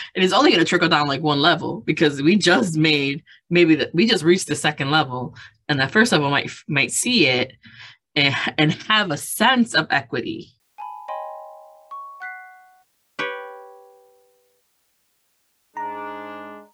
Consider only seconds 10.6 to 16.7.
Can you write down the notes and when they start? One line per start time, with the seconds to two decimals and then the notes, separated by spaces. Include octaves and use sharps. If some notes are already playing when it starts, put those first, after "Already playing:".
10.78 G#5 A5 B5
11.08 C#5 D#5 G5 G#5 B5 C6
11.91 C#6
12.20 F#5 F#6 B6 C7
13.19 G4 B4 C#5
15.77 G#2 G#3 D4 A#5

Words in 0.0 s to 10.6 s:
And it's only going to trickle down like one level because we just made maybe that we just reached the second level and that first level might might see it and, and have a sense of equity